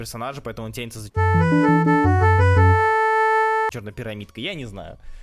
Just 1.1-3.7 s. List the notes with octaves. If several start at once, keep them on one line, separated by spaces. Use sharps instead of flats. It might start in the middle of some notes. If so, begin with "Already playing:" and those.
F#2 A4
E3
B4
D4
A4
E3
D4 A4
F#2 F#4
F#2 A4
F#2 B4
F#2 A4